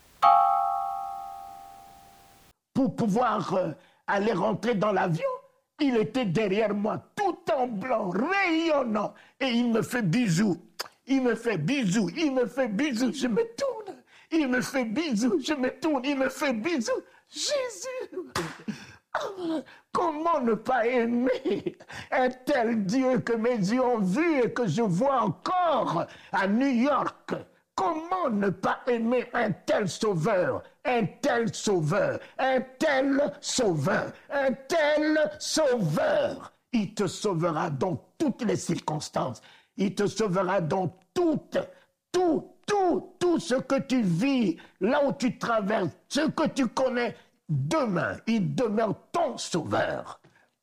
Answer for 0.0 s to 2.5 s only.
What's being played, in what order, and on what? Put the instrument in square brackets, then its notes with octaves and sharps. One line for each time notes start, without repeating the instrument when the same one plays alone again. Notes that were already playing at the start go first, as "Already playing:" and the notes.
[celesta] F5 G5 G#5 C#6 D#6 E6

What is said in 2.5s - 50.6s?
pour pouvoir euh, aller rentrer dans l'avion, il était derrière moi, tout en blanc, rayonnant, et il me fait bisous. Il me fait bisous, il me fait bisous, je me tourne, il me fait bisous, je me tourne, il me fait bisous. Jésus Comment ne pas aimer un tel Dieu que mes yeux ont vu et que je vois encore à New York? Comment ne pas aimer un tel sauveur, un tel sauveur, un tel sauveur, un tel sauveur? Il te sauvera dans toutes les circonstances. Il te sauvera dans toutes, tout, tout, tout ce que tu vis, là où tu traverses, ce que tu connais. Demain, il demeure ton sauveur.